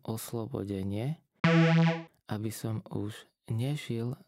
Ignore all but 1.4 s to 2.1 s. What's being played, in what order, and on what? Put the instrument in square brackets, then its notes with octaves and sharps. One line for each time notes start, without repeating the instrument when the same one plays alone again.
[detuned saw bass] E3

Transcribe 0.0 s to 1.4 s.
oslobodenie,